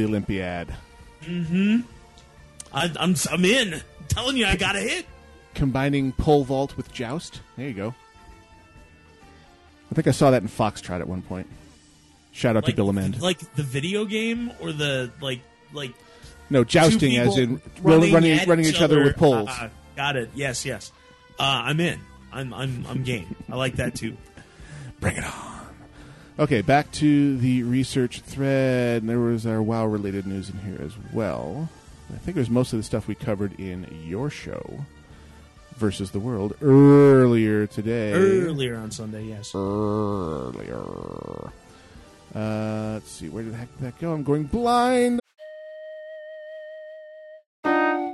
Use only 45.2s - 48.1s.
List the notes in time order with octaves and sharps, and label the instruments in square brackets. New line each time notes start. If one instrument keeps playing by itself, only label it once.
[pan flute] D#5
[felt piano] D4 F4 [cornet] D#4 [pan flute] F#5